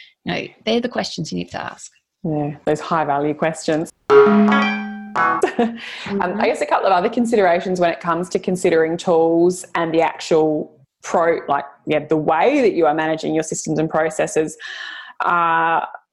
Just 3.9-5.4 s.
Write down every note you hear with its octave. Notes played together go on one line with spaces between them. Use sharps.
C#3 G#4
G#3
B2 C#4
G5
B2 E3